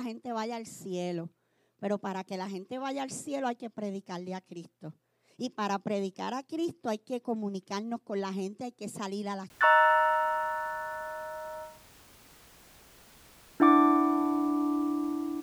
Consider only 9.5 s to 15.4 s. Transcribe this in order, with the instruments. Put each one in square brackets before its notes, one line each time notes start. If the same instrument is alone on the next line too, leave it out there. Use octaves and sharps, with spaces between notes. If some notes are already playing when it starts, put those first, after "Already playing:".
[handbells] D#5 A#5 C#6 E6 F#6 A6
D4 E4 F#5 D6